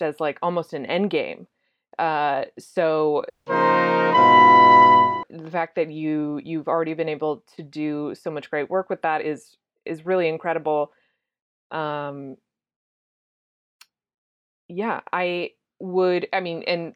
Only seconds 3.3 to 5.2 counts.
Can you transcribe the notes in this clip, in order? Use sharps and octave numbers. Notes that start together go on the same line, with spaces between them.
C#3 F3 A#3 D#4 A#4 C5
G#2 B2 F4 B5